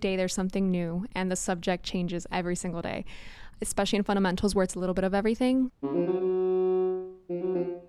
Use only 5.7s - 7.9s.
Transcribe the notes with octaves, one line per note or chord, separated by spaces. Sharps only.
C#3
F3
F#3
F#3
F3
F#3
F3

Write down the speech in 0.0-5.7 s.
day there's something new and the subject changes every single day, especially in fundamentals where it's a little bit of everything.